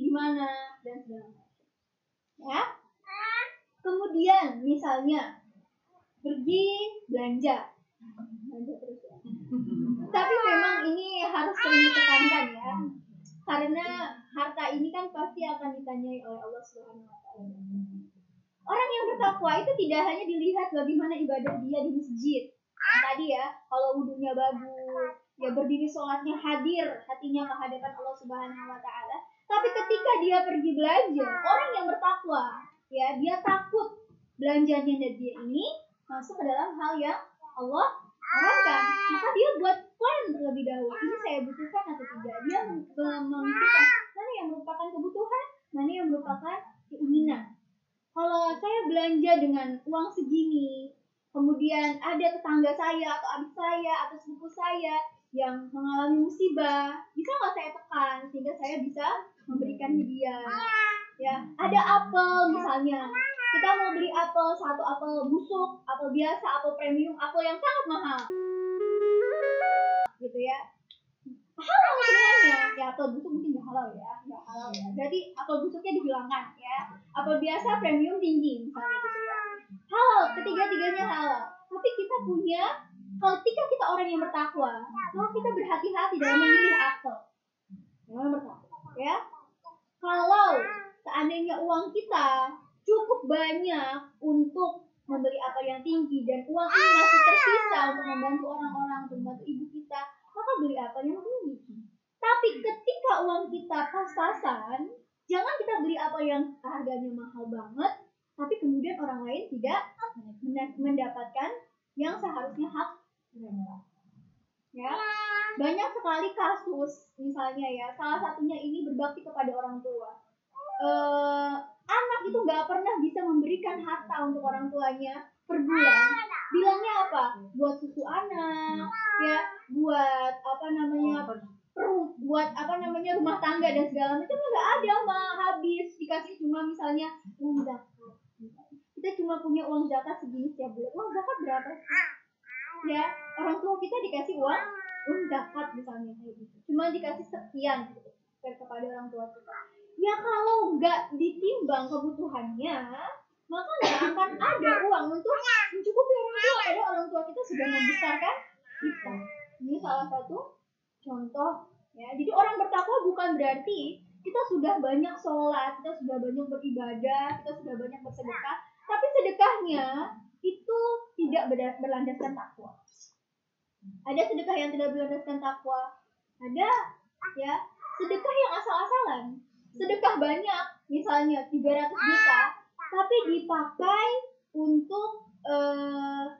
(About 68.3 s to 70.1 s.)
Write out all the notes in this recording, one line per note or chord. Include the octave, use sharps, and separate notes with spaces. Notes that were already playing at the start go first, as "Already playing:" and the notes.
Already playing: F#4
G#4
G#4
B4
D#5
C#5
F#5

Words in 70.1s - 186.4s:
gitu ya. Halal semuanya, ya apel busuk mungkin nggak halal ya, nggak halal ya. Berarti apel busuknya dihilangkan ya. Apel biasa premium tinggi misalnya gitu ya halal ketiga-tiganya halal tapi kita punya ketika kita orang yang bertakwa, maka kita berhati-hati dalam memilih akal. Dalam bertakwa, ya. Kalau seandainya uang kita cukup banyak untuk membeli apa yang tinggi dan uang ini masih tersisa untuk membantu orang-orang, untuk membantu ibu kita, maka beli apa yang tinggi. Tapi ketika uang kita pas-pasan, jangan kita beli apa yang harganya mahal banget, tapi kemudian orang lain tidak mendapatkan yang seharusnya hak mereka. Ya, banyak sekali kasus, misalnya ya, salah satunya ini berbakti kepada orang tua. Itu nggak pernah bisa memberikan harta untuk orang tuanya per bulan. Bilangnya apa? Buat susu anak, ya, buat apa namanya perlu buat apa namanya rumah tangga dan segala macam nggak ada mah habis dikasih cuma misalnya uang zakat. Kita cuma punya uang zakat segini setiap bulan. Uang zakat berapa ya orang tua kita dikasih uang uang zakat misalnya kayak gitu. Cuma dikasih sekian gitu, kepada orang tua kita ya kalau nggak ditimbang kebutuhannya maka nggak akan ada uang. Untuk mencukupi orang tua padahal orang tua kita sudah membesarkan kita. Ini salah satu contoh ya. Jadi orang bertakwa bukan berarti kita sudah banyak sholat kita sudah banyak beribadah kita sudah banyak bersedekah. Tapi sedekahnya itu tidak berlandaskan takwa. Ada sedekah yang tidak berlandaskan takwa ada ya sedekah yang asal-asalan sedekah banyak misalnya 300 juta tapi dipakai untuk uh,